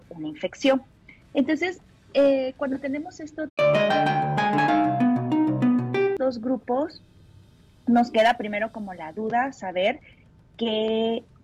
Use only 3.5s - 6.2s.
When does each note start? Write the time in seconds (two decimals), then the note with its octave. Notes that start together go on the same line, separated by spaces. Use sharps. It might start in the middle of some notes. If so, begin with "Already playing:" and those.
3.59 D2 D5
3.75 G#3 D#5
3.90 D3 G5
4.06 D2 G5
4.22 D2
4.37 G#3 G#5
4.53 D3
4.58 G#5
4.68 D#4 F5
4.84 C2
5.00 B3
5.16 B2
5.32 D#4
5.47 C2
5.62 B3
5.78 B2
5.94 G4